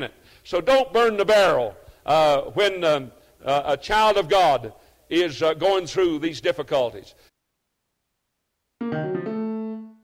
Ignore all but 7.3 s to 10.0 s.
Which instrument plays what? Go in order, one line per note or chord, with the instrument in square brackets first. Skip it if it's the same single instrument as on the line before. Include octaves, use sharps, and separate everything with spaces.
[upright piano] A#3
D#3
F#3
F3
A3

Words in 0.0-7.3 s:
it. So don't burn the barrel uh, when um, uh, a child of God is uh, going through these difficulties.